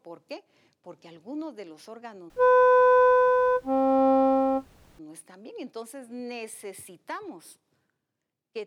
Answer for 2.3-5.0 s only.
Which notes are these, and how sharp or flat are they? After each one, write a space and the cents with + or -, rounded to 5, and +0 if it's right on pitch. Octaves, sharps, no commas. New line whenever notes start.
B4 +30
C4 +35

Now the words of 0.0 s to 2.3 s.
¿Por qué? Porque algunos de los órganos